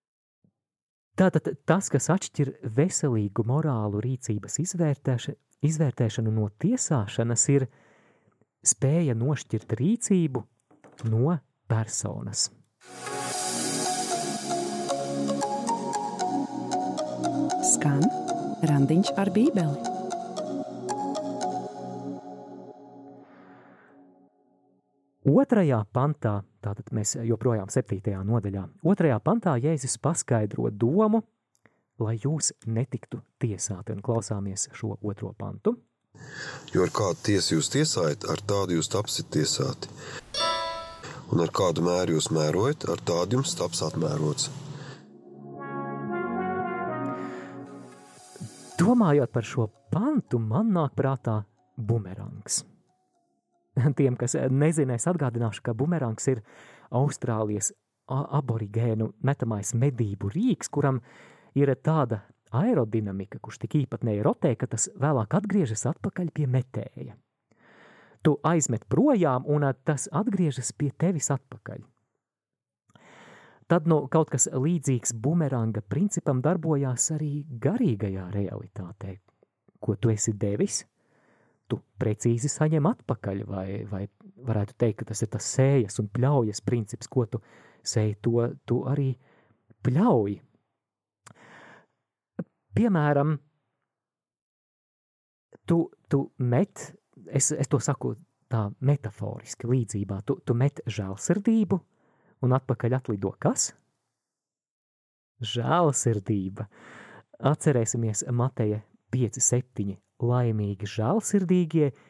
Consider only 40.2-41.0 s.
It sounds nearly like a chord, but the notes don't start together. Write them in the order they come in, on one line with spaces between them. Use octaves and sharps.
C#5 D5 E4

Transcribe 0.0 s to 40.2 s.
Tātad tas, kas atšķir veselīgu morālu rīcības izvērtēšanu, izvērtēšanu no tiesāšanas, ir spēja nošķirt rīcību no personas. Skan randiņš ar bībeli. Otrajā pantā, tātad mēs joprojām septītajā nodaļā, otrajā pantā Jēzus paskaidro domu, lai jūs netiktu tiesāti, un klausāmies šo otro pantu. Jo ar kādu tiesu jūs tiesājat, ar tādu jūs tapsiet tiesāti,